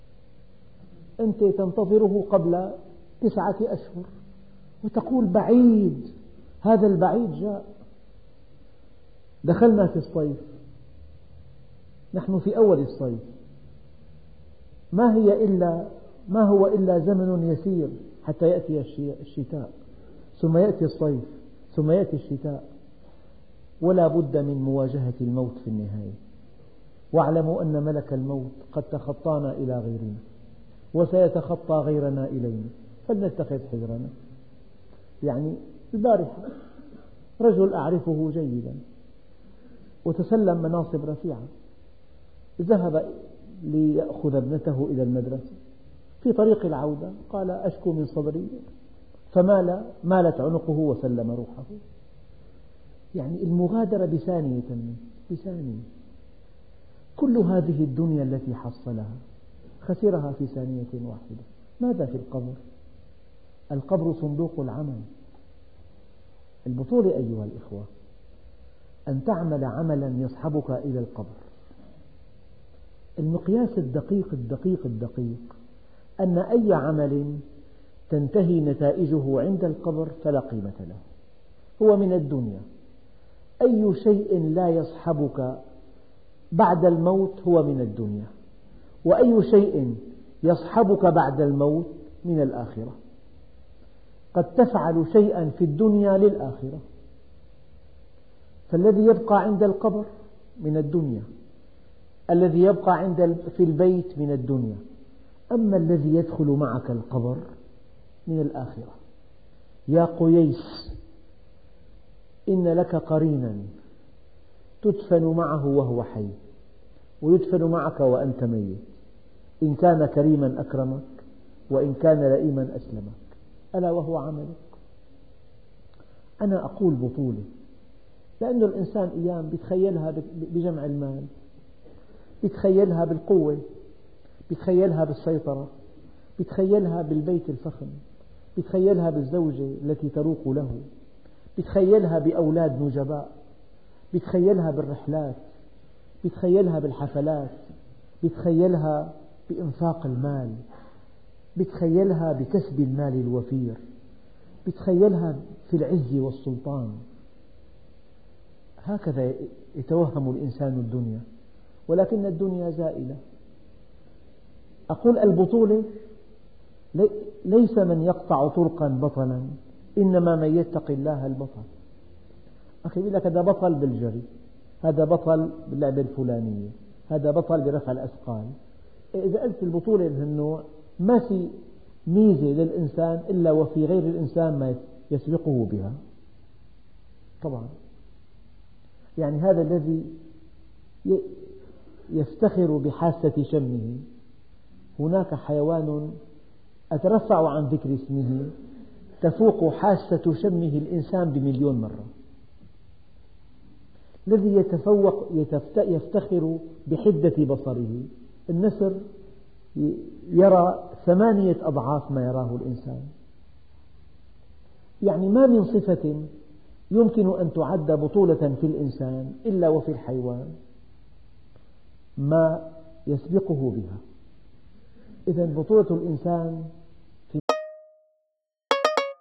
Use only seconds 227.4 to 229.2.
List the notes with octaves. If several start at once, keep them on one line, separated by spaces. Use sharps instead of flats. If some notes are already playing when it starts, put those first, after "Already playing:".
D#5
C#5
D#5
C#5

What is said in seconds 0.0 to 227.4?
أنت تنتظره قبل تسعة أشهر وتقول بعيد هذا البعيد جاء. دخلنا في الصيف. نحن في أول الصيف. ما هي إلا ما هو إلا زمن يسير حتى يأتي الشتاء؟ ثم يأتي الصيف ثم يأتي الشتاء. ولا بد من مواجهة الموت في النهاية. واعلموا أن ملك الموت قد تخطانا إلى غيرنا وسيتخطى غيرنا إلينا فلنتخذ حذرنا. يعني البارحة رجل أعرفه جيدا وتسلم مناصب رفيعة ذهب ليأخذ ابنته إلى المدرسة في طريق العودة قال أشكو من صدري فمال مالت عنقه وسلم روحه. يعني المغادرة بثانية بثانية. كل هذه الدنيا التي حصلها خسرها في ثانية واحدة. ماذا في القبر؟ القبر صندوق العمل. البطولة أيها الإخوة أن تعمل عملا يصحبك إلى القبر. المقياس الدقيق الدقيق الدقيق أن أي عمل تنتهي نتائجه عند القبر فلا قيمة له. هو من الدنيا. أي شيء لا يصحبك بعد الموت هو من الدنيا. وأي شيء يصحبك بعد الموت من الآخرة. قد تفعل شيئا في الدنيا للآخرة. فالذي يبقى عند القبر من الدنيا. الذي يبقى عند في البيت من الدنيا. أما الذي يدخل معك القبر من الآخرة. يا قييس إن لك قرينا تدفن معه وهو حي ويدفن معك وأنت ميت. إن كان كريما أكرمك وإن كان لئيما أسلمك. ألا وهو عملك؟ أنا أقول بطولة لأن الإنسان أيام يتخيلها بجمع المال يتخيلها بالقوة يتخيلها بالسيطرة يتخيلها بالبيت الفخم. يتخيلها بالزوجة التي تروق له يتخيلها بأولاد نجباء يتخيلها بالرحلات يتخيلها بالحفلات بتخيلها بإنفاق المال بتخيلها بكسب المال الوفير بتخيلها في العز والسلطان. هكذا يتوهم الإنسان الدنيا ولكن الدنيا زائلة. أقول البطولة ليس من يقطع طرقا بطلا إنما من يتقي الله البطل. أخي يقول لك هذا بطل بالجري هذا بطل باللعبة الفلانية هذا بطل برفع الأثقال. إذا قلت البطولة من النوع ما في ميزة للإنسان إلا وفي غير الإنسان ما يسبقه بها. طبعا. يعني هذا الذي يفتخر بحاسة شمه. هناك حيوان أترفع عن ذكر اسمه. تفوق حاسة شمه الإنسان بمليون مرة. الذي يتفوق يفتخر بحدة بصره. النسر يرى ثمانية أضعاف ما يراه الإنسان. يعني ما من صفة يمكن أن تعد بطولة في الإنسان إلا وفي الحيوان. ما يسبقه بها. إذا بطولة الإنسان في